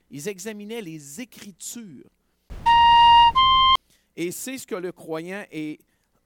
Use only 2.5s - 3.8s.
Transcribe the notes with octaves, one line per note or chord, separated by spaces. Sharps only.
A#5
C6